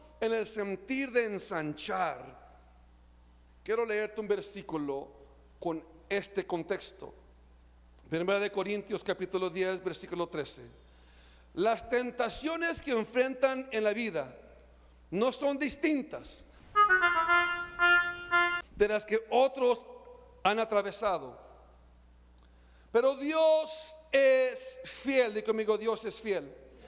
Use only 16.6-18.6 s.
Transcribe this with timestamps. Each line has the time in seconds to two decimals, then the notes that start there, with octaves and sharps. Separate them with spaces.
16.76 G#4
16.89 F#4
17.02 F4
17.15 E4
17.28 F4
17.80 F4
18.32 F4